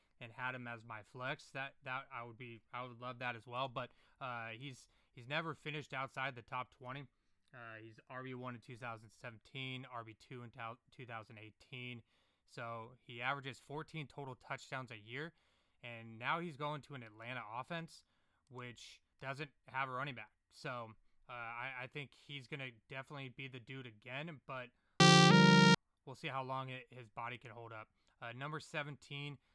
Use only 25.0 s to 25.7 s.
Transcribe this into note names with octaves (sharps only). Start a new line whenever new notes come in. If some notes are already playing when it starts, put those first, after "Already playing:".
Already playing: D3 F3 G4
G3 A#4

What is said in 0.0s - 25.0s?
and had him as my flex, that that I would be I would love that as well. But uh, he's he's never finished outside the top twenty. Uh, he's RB one in 2017, RB two in 2018. So he averages 14 total touchdowns a year, and now he's going to an Atlanta offense, which doesn't have a running back. So uh, I, I think he's going to definitely be the dude again, but